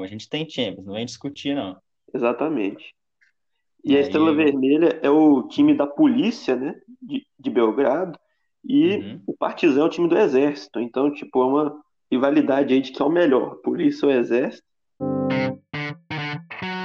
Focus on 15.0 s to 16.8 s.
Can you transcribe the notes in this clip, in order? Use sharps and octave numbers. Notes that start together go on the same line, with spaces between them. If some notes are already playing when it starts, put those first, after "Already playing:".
Already playing: G2 D3 G3 C4
C3
D3
D#3
D3
F#3